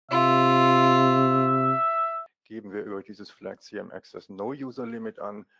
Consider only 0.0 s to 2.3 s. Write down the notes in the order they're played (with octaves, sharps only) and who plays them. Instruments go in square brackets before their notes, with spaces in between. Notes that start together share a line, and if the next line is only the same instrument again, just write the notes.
[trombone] C3 [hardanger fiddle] F4 [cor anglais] E5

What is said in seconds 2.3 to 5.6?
geben wir über dieses Flag CM Access No User Limit an.